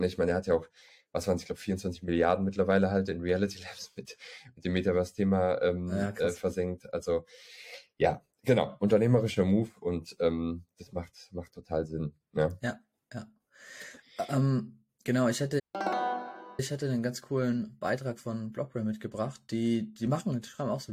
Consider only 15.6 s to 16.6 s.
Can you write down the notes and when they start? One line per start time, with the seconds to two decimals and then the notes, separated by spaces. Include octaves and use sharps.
15.75 G3
15.81 G4
15.86 F#4
15.92 B3